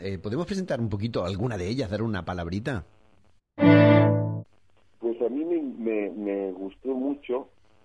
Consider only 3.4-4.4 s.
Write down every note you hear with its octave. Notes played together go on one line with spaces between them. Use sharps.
A2 E3 D4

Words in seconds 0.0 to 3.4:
Eh, ¿Podemos presentar un poquito alguna de ellas, dar una palabrita?